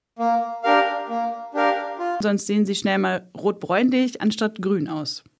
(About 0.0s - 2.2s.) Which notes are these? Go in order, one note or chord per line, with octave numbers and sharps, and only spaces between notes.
A#3
D4 G4 A#4 F5
A#3
D4 G4 A#4 F5
F4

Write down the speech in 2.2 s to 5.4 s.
sonst sehen sie schnell mal rotbräunlich anstatt grün aus.